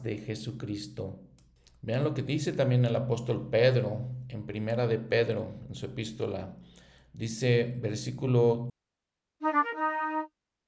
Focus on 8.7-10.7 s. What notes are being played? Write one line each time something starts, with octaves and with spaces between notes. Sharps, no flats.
D#4
D4
A#4
D#4